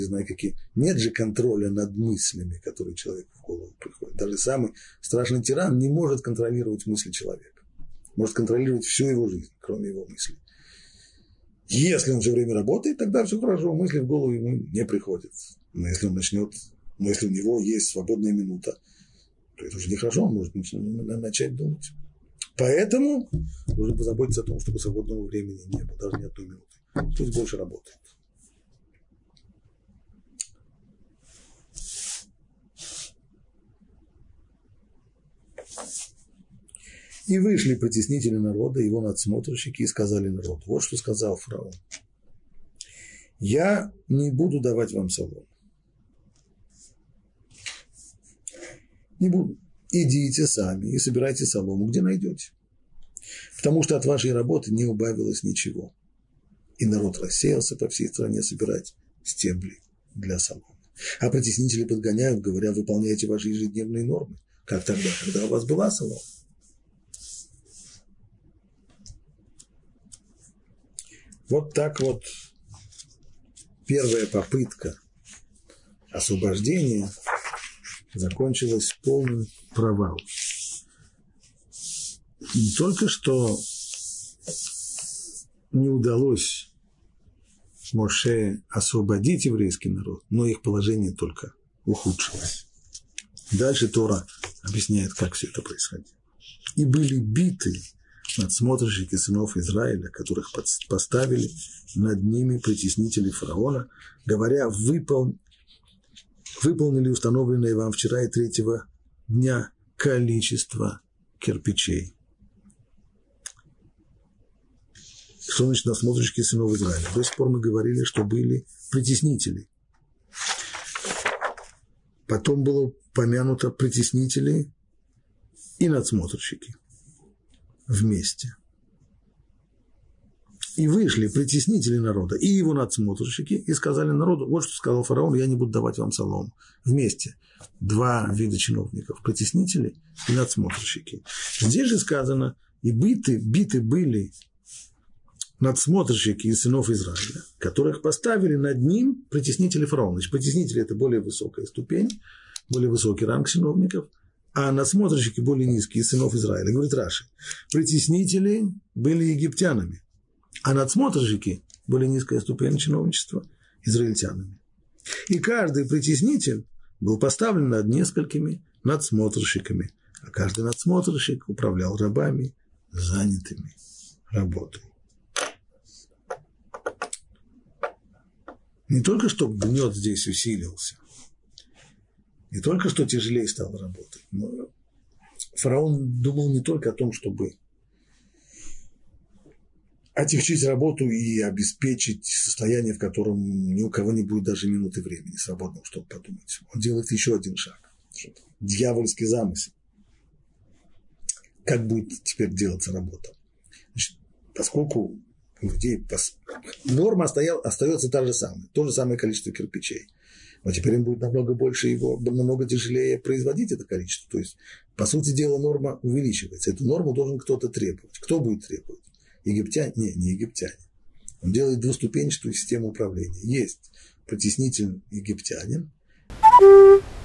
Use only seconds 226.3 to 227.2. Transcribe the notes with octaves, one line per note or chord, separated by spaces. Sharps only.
A5
B5
G4